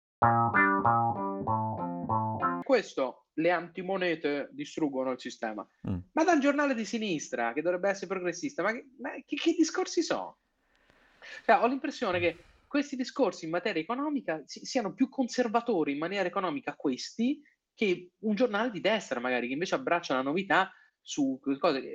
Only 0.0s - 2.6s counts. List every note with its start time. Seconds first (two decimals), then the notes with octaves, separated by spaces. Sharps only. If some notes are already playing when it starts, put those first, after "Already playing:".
0.22 A#2
0.54 G3 D4
0.85 A#2
1.16 G3 D4
1.47 A2
1.78 F3 C4 F4
2.09 A2
2.40 F3 C4 F4